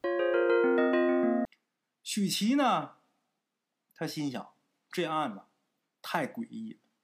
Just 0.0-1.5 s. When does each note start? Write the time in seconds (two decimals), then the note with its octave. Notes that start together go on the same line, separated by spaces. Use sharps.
0.04 F4 C#5
0.19 G#4 C5
0.34 F4 A#4
0.49 F4 A#4
0.64 C4
0.78 C4 D#5
0.93 F4 D#5
1.09 C4
1.23 A#3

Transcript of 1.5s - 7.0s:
许琪呢，他心想这案子。太诡异了，